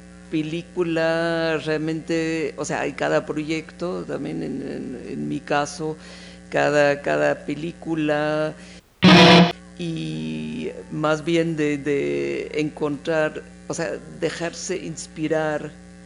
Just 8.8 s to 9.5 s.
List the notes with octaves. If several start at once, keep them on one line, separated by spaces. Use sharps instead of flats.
F3 F#3 D#4 F4 B4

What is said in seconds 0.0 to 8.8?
película realmente, o sea, hay cada proyecto, también en, en, mi caso, cada, cada película